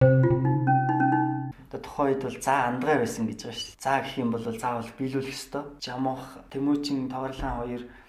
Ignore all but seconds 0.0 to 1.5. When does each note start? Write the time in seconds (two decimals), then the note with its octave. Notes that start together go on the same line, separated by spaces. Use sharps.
0.01 C3 C5
0.23 F4
0.31 C3
0.45 D#4
0.54 C#3
0.60 C3
0.67 C#4
0.89 D#4
1.00 C#4
1.12 D#4